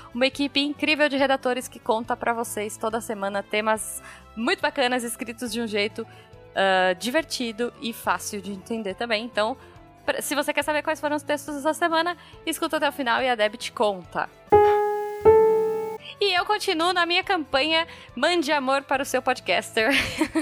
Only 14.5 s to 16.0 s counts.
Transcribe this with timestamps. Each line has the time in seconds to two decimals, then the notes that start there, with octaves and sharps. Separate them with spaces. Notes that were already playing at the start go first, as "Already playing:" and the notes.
14.52 G#4
15.25 A4